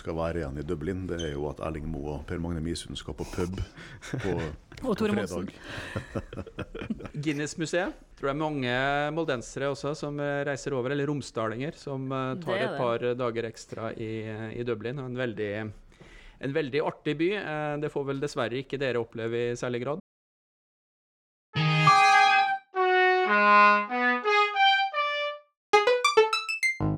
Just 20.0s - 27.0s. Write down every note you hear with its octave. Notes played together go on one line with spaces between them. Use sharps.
D#3 G#4
G5 G#5 D6
F#4
G#3
B3
G#4
G5
D5
G#4
B4
D6
A4
E6
E7
C7
G#1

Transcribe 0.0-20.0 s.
skal være igjen i Dublin, det er jo at Erling Moe og Per Magne Misund skal på pub på, på fredag. Guinness-museet. Tror det er mange moldensere også som eh, reiser over, eller romsdalinger, som Det tar et par dager ekstra i, i Dublin. Og en veldig, en veldig artig by. Det får vel dessverre ikke dere oppleve i særlig grad,